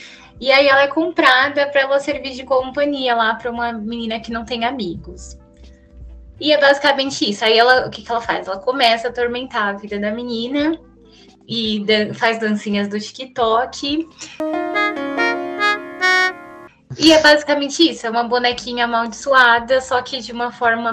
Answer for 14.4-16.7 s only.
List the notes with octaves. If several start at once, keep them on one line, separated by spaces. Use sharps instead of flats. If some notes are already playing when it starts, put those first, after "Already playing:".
Already playing: D#4
F4
D#4 G#4
C#4
F4 A#4
G#4
F#4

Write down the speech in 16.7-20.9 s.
E é basicamente isso, é uma bonequinha amaldiçoada, só que de uma forma